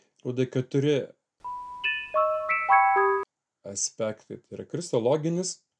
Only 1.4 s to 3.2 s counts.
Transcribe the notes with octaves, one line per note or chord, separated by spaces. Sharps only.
B5
A6 D#7 E7 F#7
D#5 C#6 E6
E6 B6 C#7 D7 E7
G5 B5 C#6 E6 G#6 C#7
G4 B5 D#6 G#6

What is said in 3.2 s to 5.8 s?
aspektai. Tai yra kristologinis,